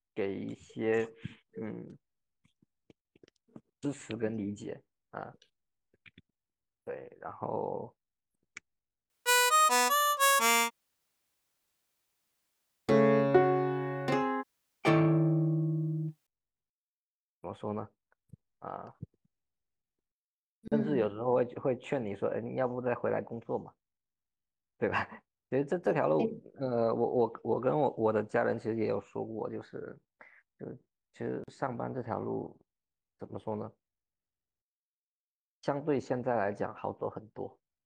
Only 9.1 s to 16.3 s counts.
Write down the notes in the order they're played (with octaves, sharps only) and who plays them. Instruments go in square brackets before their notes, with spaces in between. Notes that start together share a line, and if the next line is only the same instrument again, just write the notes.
[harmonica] B4
D#5
B3
D5
C#5
A#3
[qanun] C#3 [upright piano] A3
[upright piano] F#4
[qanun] C4 G#4
[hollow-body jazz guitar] D#3 E4 A4 C#5 D5 G5